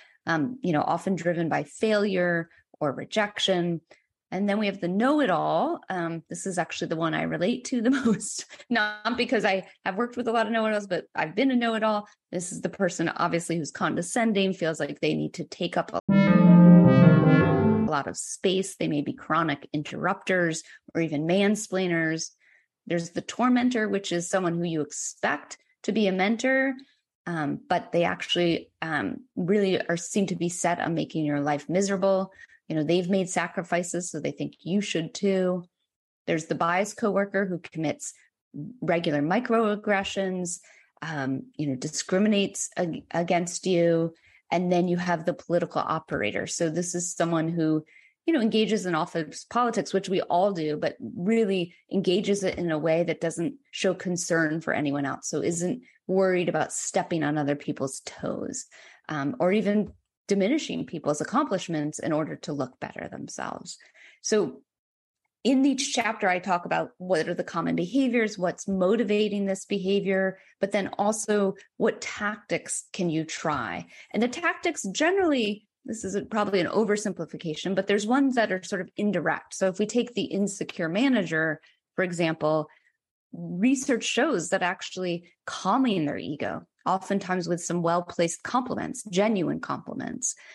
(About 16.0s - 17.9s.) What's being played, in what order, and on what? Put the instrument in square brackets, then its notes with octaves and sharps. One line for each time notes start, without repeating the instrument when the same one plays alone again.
[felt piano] D#3 [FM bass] G3
[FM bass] F3 [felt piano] A3
[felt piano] D#4
G3
[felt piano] C3 [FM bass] F3
[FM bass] D#3 [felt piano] D#4
[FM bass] D#3 [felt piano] C4
[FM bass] G2 [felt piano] G4
[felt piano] A3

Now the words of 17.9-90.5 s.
lot of space. They may be chronic interrupters or even mansplainers. There's the tormentor, which is someone who you expect to be a mentor, um, but they actually um, really are seem to be set on making your life miserable. You know, they've made sacrifices, so they think you should too. There's the biased coworker who commits regular microaggressions, um, you know, discriminates ag- against you. And then you have the political operator. So this is someone who, you know, engages in office politics, which we all do, but really engages it in a way that doesn't show concern for anyone else. So isn't worried about stepping on other people's toes, um, or even diminishing people's accomplishments in order to look better themselves. So in each chapter, I talk about what are the common behaviors, what's motivating this behavior, but then also what tactics can you try? And the tactics generally, this is probably an oversimplification, but there's ones that are sort of indirect. So if we take the insecure manager, for example, research shows that actually calming their ego, oftentimes with some well placed compliments, genuine compliments,